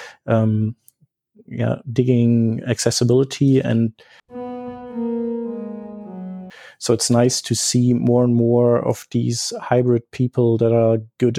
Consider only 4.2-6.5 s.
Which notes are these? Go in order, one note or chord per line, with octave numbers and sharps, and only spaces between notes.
B3
A#3
G#3
F#3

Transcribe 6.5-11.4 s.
so it's nice to see more and more of these hybrid people that are good